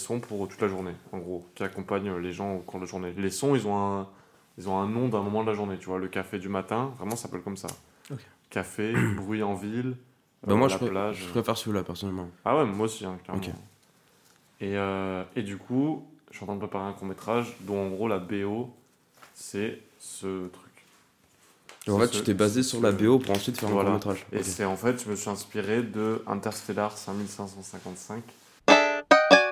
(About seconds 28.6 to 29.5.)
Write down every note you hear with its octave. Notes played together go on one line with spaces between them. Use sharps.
D4 G#4 A4 B4 E5
D#5 F#5 G5
F#4 D5 G#5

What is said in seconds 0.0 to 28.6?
sons pour toute la journée, en gros, qui accompagnent les gens au cours de la journée. Les sons, ils ont un, ils ont un nom d'un moment de la journée, tu vois. Le café du matin, vraiment, ça s'appelle comme ça. Café, bruit en ville, Bah euh, moi, la je, plage. je préfère celui-là, personnellement. Ah ouais, moi aussi, hein, clairement. Ok. Et, euh, et du coup, je suis en train de préparer un court métrage dont en gros la BO, c'est ce truc. En fait, ce- tu t'es basé sur la BO pour ensuite faire Voilà. un court-métrage. Et Ok. c'est en fait, je me suis inspiré de Interstellar 5555.